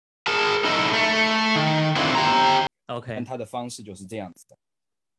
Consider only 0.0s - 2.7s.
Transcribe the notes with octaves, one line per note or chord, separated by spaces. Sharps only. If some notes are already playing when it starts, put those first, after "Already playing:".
G#4 A#4 A5
D#4 E4 A4 D#5
A3
D#3
C4 D4 E4 F4
G4 A#5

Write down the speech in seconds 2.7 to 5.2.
，OK，但它的方式就是这样子的，